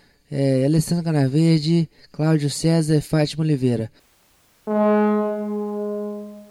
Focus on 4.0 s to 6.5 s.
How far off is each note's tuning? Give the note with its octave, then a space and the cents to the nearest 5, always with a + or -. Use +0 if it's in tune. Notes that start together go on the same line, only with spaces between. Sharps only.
G#3 +25
G#3 +0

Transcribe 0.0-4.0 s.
é, Alessandro Canaverde, Cláudio César, Fátima Oliveira.